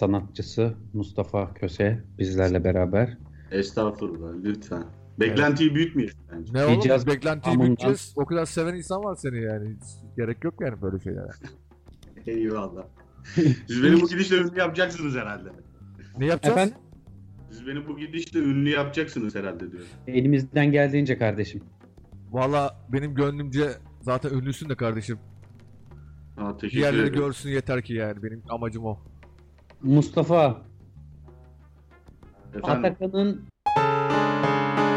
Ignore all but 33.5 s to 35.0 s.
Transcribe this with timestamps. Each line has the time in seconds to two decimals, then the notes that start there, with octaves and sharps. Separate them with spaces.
33.66 G#5
33.76 C#3 A4 A5
34.10 G#3 D4
34.43 C#3
34.77 G#3 D4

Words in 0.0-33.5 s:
sanatçısı Mustafa Köse bizlerle beraber. Estağfurullah, lütfen. Beklentiyi büyütmeyelim bence. Ne oğlum Hicaz beklentiyi amından. büteceğiz. O kadar seven insan var seni yani. Hiç gerek yok yani böyle şeylere. Eyvallah. Siz beni bu gidişle ünlü yapacaksınız herhalde. Ne yapacağız? Efendim? Siz beni bu gidişle ünlü yapacaksınız herhalde diyorum. Elimizden geldiğince kardeşim. Valla benim gönlümce zaten ünlüsün de kardeşim. Ha, teşekkür Diğerleri ederim. görsün yeter ki yani. Benim amacım o. Mustafa Efendim, Atakan'ın